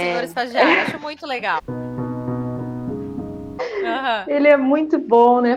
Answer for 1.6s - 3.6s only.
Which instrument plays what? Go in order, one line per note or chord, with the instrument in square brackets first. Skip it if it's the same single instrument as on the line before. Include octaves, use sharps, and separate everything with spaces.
[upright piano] B2 B3 D#4
B2 B3 D#4
B2 B3 D#4
B2 B3 D#4
F#2 C#3 G#3 D#4
F#2 C#3 G#3 D#4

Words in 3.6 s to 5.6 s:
Uhum. Ele é muito bom, né?